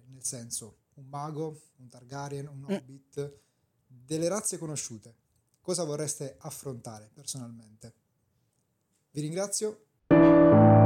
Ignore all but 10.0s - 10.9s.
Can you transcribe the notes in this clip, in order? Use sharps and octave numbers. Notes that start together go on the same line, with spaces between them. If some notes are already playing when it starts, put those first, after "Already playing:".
E3 D4 D5
A2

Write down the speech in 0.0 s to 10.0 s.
Nel senso, un mago, un Targaryen, un hobbit, delle razze conosciute. Cosa vorreste affrontare personalmente? Vi ringrazio,